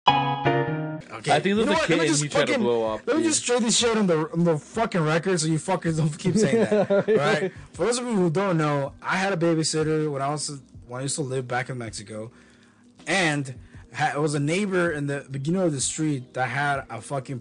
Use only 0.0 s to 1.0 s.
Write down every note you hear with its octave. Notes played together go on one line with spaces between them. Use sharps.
C#3 B3 G#5 B5
C#3 D4 F4 A#4
D#3